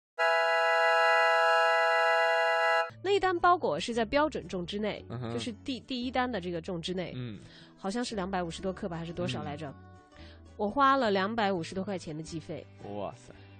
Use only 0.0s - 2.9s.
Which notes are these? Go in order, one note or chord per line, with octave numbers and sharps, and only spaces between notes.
B4 E5 G#5 F6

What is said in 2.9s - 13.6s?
那一单包裹是在标准重之内，嗯就是第第一单的这个重之内，嗯。好像是两百五十多克吧，还是多少来着？我花了两百五十多块钱的寄费，嗯，哇塞，